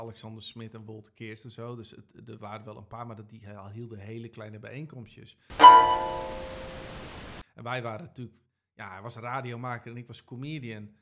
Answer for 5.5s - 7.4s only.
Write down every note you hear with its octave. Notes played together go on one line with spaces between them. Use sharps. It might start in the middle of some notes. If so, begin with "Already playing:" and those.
D#3 F3 D4 B5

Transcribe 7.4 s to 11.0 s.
En wij waren natuurlijk... Ja, hij was radiomaker en ik was comedian.